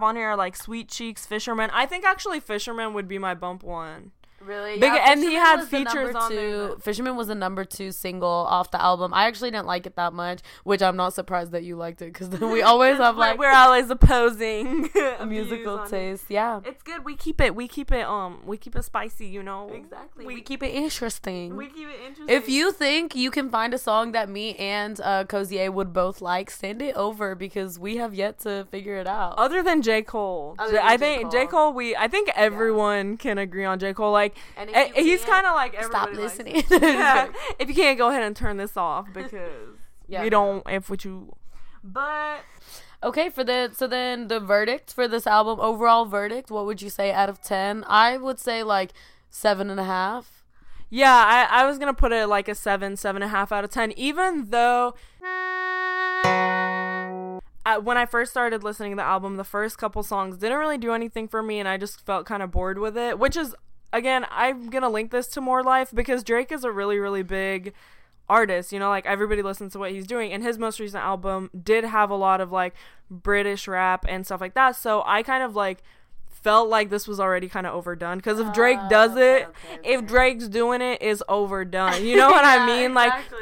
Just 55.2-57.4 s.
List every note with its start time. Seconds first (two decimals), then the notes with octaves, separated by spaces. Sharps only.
55.23 F#4
56.24 F#3 B4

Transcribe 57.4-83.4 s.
uh, when I first started listening to the album, the first couple songs didn't really do anything for me, and I just felt kind of bored with it. Which is, again, I'm gonna link this to More Life because Drake is a really, really big artist. You know, like everybody listens to what he's doing, and his most recent album did have a lot of like British rap and stuff like that. So I kind of like felt like this was already kind of overdone because if Drake oh, does okay, it, okay, if Drake's doing it, is overdone. You know what Yeah, I mean? Like, exactly.